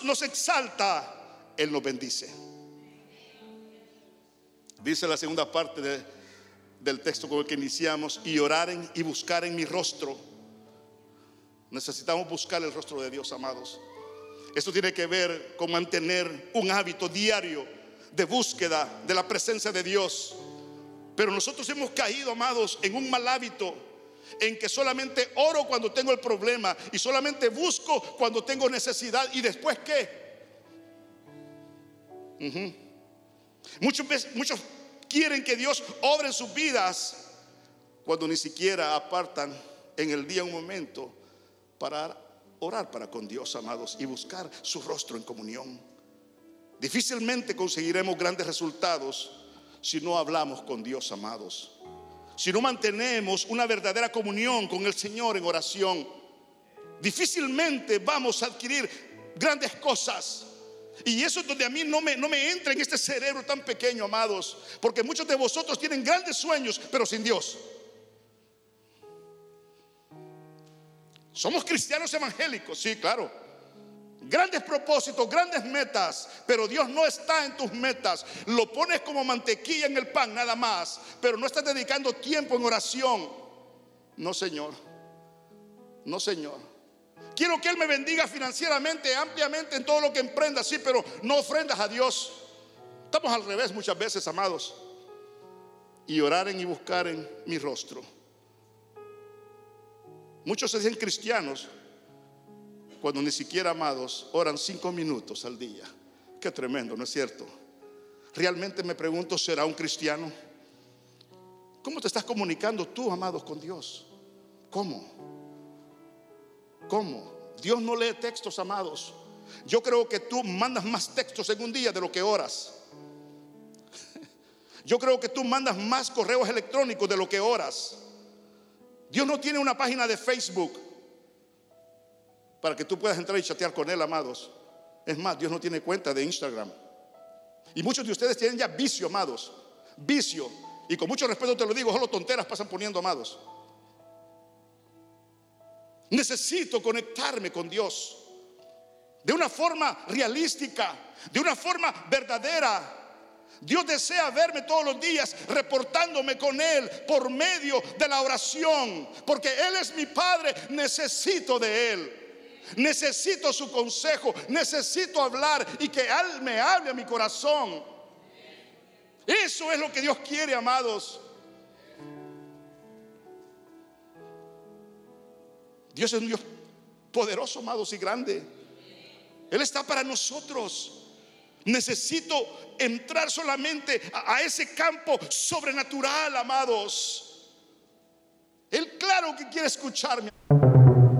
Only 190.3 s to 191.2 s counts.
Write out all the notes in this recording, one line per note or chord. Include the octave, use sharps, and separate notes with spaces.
D3
C3
C3
B2